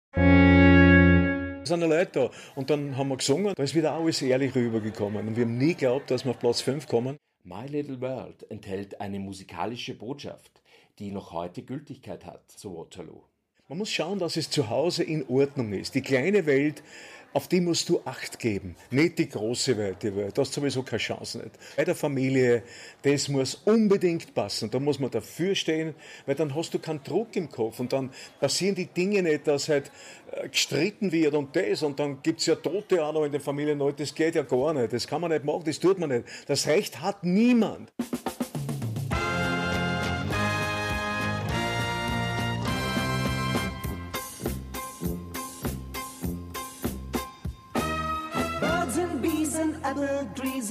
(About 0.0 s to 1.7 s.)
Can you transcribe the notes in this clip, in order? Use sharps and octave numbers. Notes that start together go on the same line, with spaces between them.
F2 C#4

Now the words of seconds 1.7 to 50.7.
sind noch Leute da. Und dann haben wir gesungen, da ist wieder alles ehrlich rübergekommen. Und wir haben nie geglaubt, dass wir auf Platz 5 kommen. My Little World enthält eine musikalische Botschaft, die noch heute Gültigkeit hat, so Waterloo. Man muss schauen, dass es zu Hause in Ordnung ist. Die kleine Welt, auf die musst du Acht geben. Nicht die große weite Welt. Da hast sowieso keine Chance nicht. Bei der Familie, das muss unbedingt passen. Da muss man dafür stehen, weil dann hast du keinen Druck im Kopf und dann passieren die Dinge nicht, dass halt äh, gestritten wird und das und dann gibt's ja Tote auch noch in den Familien. Das geht ja gar nicht. Das kann man nicht machen, das tut man nicht. Das Recht hat niemand. Trees